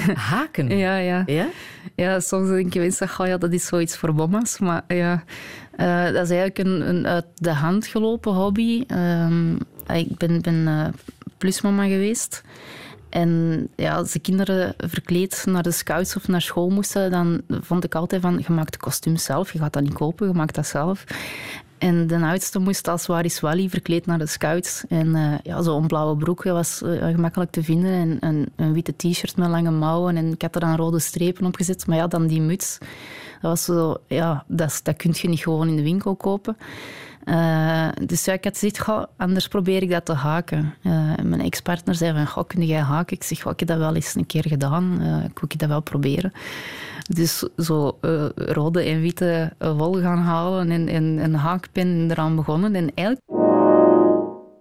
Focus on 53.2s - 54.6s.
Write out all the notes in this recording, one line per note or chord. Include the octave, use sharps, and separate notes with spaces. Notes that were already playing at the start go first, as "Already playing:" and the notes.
F2 A#2 F#3 G#3 D#4 F#4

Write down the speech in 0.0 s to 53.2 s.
Haken? Ja, ja. Ja? Ja, soms denk je mensen, oh ja, dat is zoiets voor bommas. Maar ja, eh, dat is eigenlijk een, een uit de hand gelopen hobby. Ehm, ik ben, ben eh, plusmama geweest. En ja, als de kinderen verkleed naar de scouts of naar school moesten, dan vond ik altijd van, je maakt de kostuums zelf, je gaat dat niet kopen, je maakt dat zelf. En de oudste moest als Waris Wally verkleed naar de scouts. En eh, ja, zo'n blauwe broek was eh, gemakkelijk te vinden. En een, witte t-shirt met lange mouwen. En ik had er dan rode strepen op gezet. Maar ja, dan die muts. Dat was zo, ja, dat, is- dat kun je niet gewoon in de winkel kopen. Dus ja, ik had gezegd, anders probeer ik dat te haken. Eh, mijn ex-partner zei van, goh, kun jij haken? Ik zeg, ik heb dat wel eens een keer gedaan. Eh, ik dat wel proberen. Dus zo eh, rode en witte wol gaan halen en, en een haakpen eraan begonnen. En eigenlijk